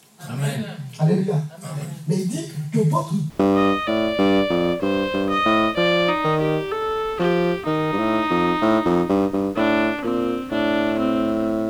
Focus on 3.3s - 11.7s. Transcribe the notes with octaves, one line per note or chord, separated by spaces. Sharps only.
G2
D#5
A2 D5
G2
F2
G2 C5
G2
D#5
A2
F3 D5
D#4
D#3
G4
A4
F3 G4
D#3 D#4
G2
A2
F2
A2
F2
G2
G2
A2 D4
A#2 C4
A2 D4
C4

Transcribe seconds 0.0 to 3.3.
Amen. Alléluia. Mais il dit que votre,